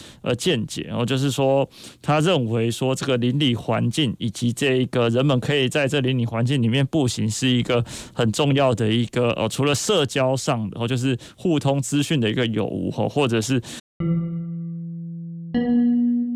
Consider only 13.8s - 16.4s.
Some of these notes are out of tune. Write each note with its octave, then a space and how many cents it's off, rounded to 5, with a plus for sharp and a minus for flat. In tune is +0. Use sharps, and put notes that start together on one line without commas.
E3 +30
B3 -45